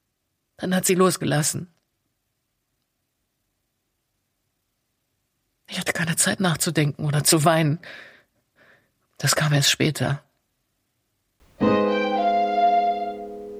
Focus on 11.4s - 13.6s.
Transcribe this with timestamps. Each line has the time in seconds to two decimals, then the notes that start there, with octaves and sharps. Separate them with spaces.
11.60 G#3 B3 D#4 G#4 C5 D#5
11.89 G5
12.17 F5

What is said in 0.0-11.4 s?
Dann hat sie losgelassen. Ich hatte keine Zeit nachzudenken oder zu weinen. Das kam erst später.